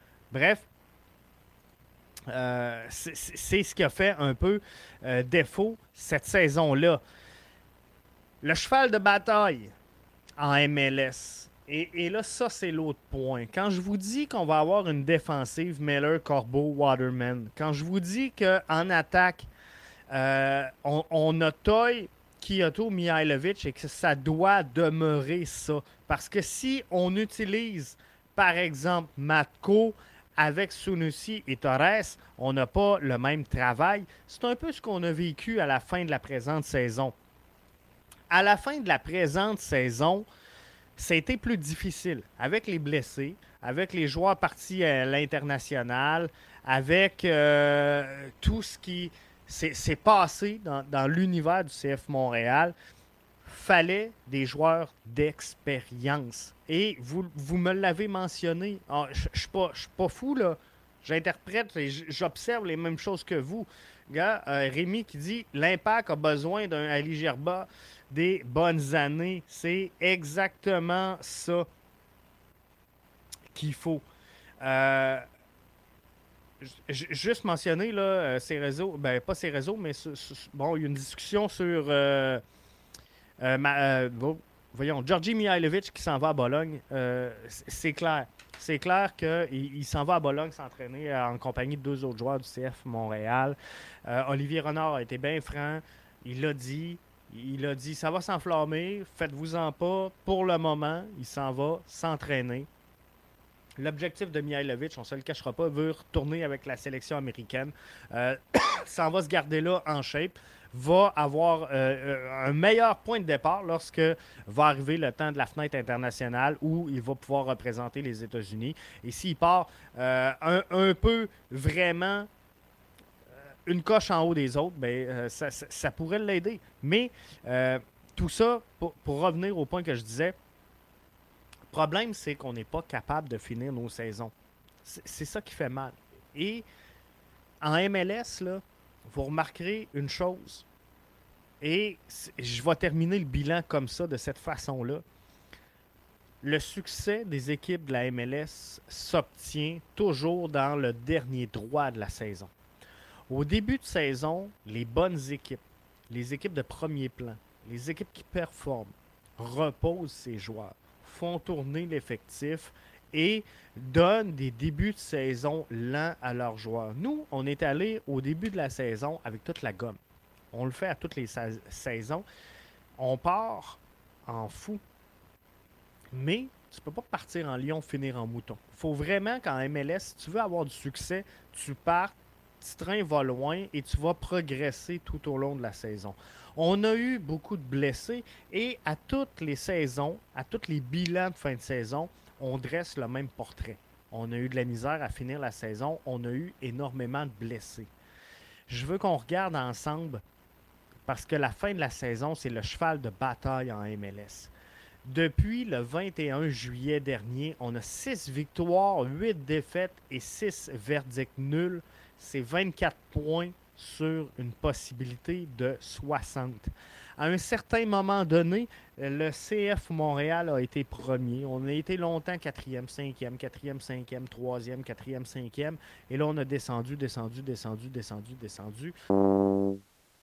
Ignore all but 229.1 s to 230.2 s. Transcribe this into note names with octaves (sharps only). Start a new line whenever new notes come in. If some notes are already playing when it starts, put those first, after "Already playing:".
Already playing: G2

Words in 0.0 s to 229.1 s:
Bref, euh, c'est ce qui a fait un peu euh, défaut cette saison-là. Le cheval de bataille en MLS. Et, là, ça, c'est l'autre point. Quand je vous dis qu'on va avoir une défensive Miller, Corbeau, Waterman, quand je vous dis qu'en attaque, euh, on, a Toy, Kyoto, Mihailovic et que ça doit demeurer ça. Parce que si on utilise, par exemple, Matko, avec Sunusi et Torres, on n'a pas le même travail. C'est un peu ce qu'on a vécu à la fin de la présente saison. À la fin de la présente saison, c'était plus difficile avec les blessés, avec les joueurs partis à l'international, avec euh, tout ce qui s'est passé dans, l'univers du CF Montréal. Fallait des joueurs d'expérience. Et vous, vous me l'avez mentionné. Ah, je ne suis pas, fou, là. J'interprète et j'observe les mêmes choses que vous. Gars, euh, Rémi qui dit l'impact a besoin d'un Ali Gerba des bonnes années. C'est exactement ça qu'il faut. Euh, juste mentionner là, euh, ces réseaux, ben pas ces réseaux, mais il y a une discussion sur euh, voyons, Georgi Mihailovic qui s'en va à Bologne. c'est clair. C'est clair qu'il il, s'en va à Bologne s'entraîner en compagnie de deux autres joueurs du CF Montréal. Olivier Renard a été bien franc. Il l'a dit. Il a dit ça va s'enflammer, faites-vous-en pas. Pour le moment, il s'en va s'entraîner. L'objectif de Mihailovic, on ne se le cachera pas, veut retourner avec la sélection américaine. Euh, ça va se garder là en shape. Va avoir euh, euh, un meilleur point de départ lorsque va arriver le temps de la fenêtre internationale où il va pouvoir représenter les États-Unis. Et s'il part un, peu vraiment une coche en haut des autres, ben, ça, pourrait l'aider. Mais tout ça, pour revenir au point que je disais, le problème, c'est qu'on n'est pas capable de finir nos saisons. C'est ça qui fait mal. Et en MLS, là, vous remarquerez une chose. Et je vais terminer le bilan comme ça, de cette façon-là. Le succès des équipes de la MLS s'obtient toujours dans le dernier droit de la saison. Au début de saison, les bonnes équipes, les équipes de premier plan, les équipes qui performent, reposent ces joueurs font tourner l'effectif et donnent des débuts de saison lents à leurs joueurs. Nous, on est allé au début de la saison avec toute la gomme. On le fait à toutes les saisons. On part en fou. Mais tu ne peux pas partir en lion, finir en mouton. Il faut vraiment qu'en MLS, si tu veux avoir du succès, tu partes, petit train va loin et tu vas progresser tout au long de la saison. On a eu beaucoup de blessés et à toutes les saisons, à tous les bilans de fin de saison, on dresse le même portrait. On a eu de la misère à finir la saison, on a eu énormément de blessés. Je veux qu'on regarde ensemble parce que la fin de la saison, c'est le cheval de bataille en MLS. Depuis le 21 juillet dernier, on a 6 victoires, 8 défaites et 6 verdicts nuls. C'est 24 points sur une possibilité de 60. À un certain moment donné, le CF Montréal a été premier. On a été longtemps quatrième, cinquième, quatrième, cinquième, troisième, quatrième, cinquième. Et là, on a descendu, descendu, descendu, descendu, descendu.